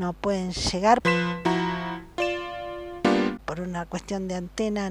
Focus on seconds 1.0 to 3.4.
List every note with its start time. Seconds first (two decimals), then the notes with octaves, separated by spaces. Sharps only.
1.05 F3 B4 C6 B6 E7
1.45 F3 E4 F#4 A#5
2.18 F4 D5 E7
3.04 G3 A#3 B3 D4 F4 G4